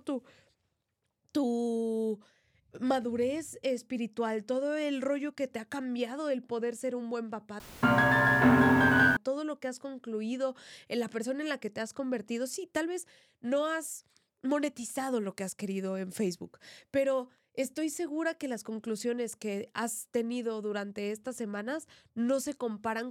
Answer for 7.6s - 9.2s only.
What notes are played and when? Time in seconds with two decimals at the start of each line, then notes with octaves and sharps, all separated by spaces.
7.83 C2 A#2 F6
7.98 G#6
8.12 A6
8.27 G#6
8.41 G1 F2 C3
8.61 G#6
8.81 G6
8.92 F#6
9.00 G6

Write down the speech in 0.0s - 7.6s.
tu, tu madurez espiritual, todo el rollo que te ha cambiado el poder ser un buen papá,